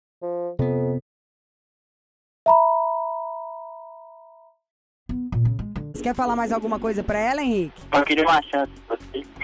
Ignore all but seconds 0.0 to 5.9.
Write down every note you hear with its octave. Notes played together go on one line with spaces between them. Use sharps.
F3
F2 C3 B3
E5 A#5 B5
B3
A#2
C#3
G#3
D3